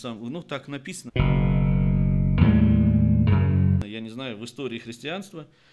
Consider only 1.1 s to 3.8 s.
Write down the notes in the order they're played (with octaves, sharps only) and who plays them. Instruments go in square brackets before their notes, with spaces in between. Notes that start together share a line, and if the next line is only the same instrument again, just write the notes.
[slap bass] F#1 B2
D#2 A2 G3 G#3
F#2 C#3